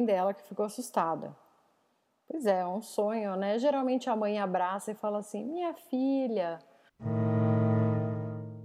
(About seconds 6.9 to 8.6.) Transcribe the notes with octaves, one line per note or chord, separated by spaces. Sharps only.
A2 D#3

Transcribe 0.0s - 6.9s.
dela que ficou assustada. Pois é, é um sonho, né? Geralmente a mãe abraça e fala assim: Minha filha,